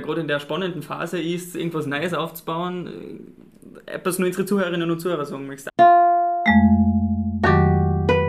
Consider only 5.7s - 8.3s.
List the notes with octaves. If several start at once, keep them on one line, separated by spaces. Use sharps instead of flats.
F4
F2 G#3 A3
F2 D#3 F#3 F#4 G4
B4